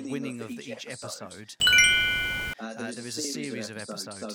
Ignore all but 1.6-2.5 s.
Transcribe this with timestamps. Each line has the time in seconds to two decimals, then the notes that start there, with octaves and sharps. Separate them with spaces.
1.61 F#7
1.67 F#6
1.73 D7
1.78 C7
1.84 G7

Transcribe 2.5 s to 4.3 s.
Uh, there is a series of episodes.